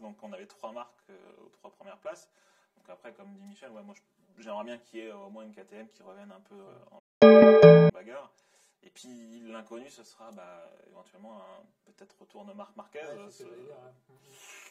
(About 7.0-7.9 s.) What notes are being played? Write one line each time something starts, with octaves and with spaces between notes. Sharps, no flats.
A3 A4 D5
A3
E3 A4 D5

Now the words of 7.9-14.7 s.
bagarre. Et puis l'inconnu, ce sera bah, éventuellement un peut-être retour de Marc Marquez. Ouais, ce dire.